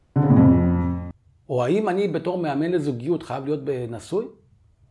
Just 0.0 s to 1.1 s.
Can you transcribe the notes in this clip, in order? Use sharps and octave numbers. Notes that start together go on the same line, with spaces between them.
D3
C#3
A2
F2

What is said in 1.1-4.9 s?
או האם אני בתור מאמן לזוגיות חייב להיות נשוי?